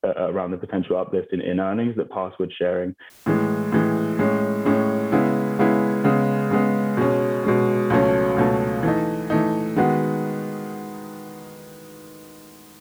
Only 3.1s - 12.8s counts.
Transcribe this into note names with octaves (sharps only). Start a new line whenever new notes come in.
A2 E3 G#3
A2 E3 G#3
A2 G#3 C#4
A2 G#3 C#4
C#3 G#3 B3 E4
C#3 G#3 B3 E4
C#3 G#3 B3
C#3 G#3 B3
B2 G#3 C#4
B2 G#3 C#4
C#2 B2 F#3 A3 C#4
C#2 B2 F#3 A3 C#4
E3 A3 D#4
E3 A3 D#4
D#3 G#3 B3 F#4